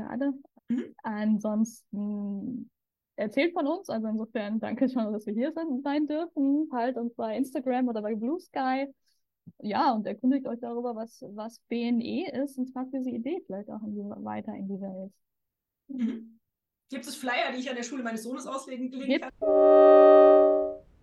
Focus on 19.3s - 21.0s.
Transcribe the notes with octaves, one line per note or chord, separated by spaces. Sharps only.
D4 G4 C#5 D#5